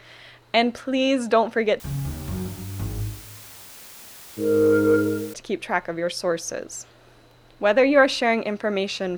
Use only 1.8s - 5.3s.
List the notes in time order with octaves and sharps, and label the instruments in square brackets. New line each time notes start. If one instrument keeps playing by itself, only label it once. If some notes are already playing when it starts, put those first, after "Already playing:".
[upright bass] C#3
D#2
F#2
G2
G#1
[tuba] G#2 [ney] A#4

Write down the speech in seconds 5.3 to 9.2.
to keep track of your sources. Whether you are sharing information